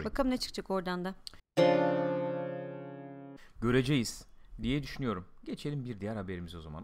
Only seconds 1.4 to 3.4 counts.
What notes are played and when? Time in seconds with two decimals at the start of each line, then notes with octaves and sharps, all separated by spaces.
1.57 C#3 F3 D4 C6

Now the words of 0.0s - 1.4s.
bakalım ne çıkacak oradan da.